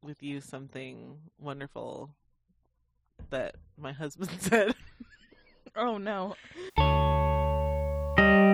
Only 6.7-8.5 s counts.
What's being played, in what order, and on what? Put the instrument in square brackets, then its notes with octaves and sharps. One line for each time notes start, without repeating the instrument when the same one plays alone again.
[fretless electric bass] D2 [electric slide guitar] A4 C#5
[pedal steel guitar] G3 D#5